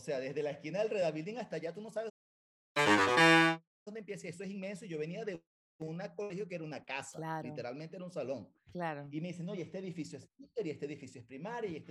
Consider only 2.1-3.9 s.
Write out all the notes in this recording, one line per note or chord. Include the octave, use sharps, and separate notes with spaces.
D3
G#2
G2
B2
E3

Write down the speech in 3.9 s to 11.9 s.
dónde empieza. Eso es inmenso. Yo venía de un colegio que era una casa, literalmente era un salón. Claro. Y me dicen, no, y este edificio es y este edificio es primaria, y este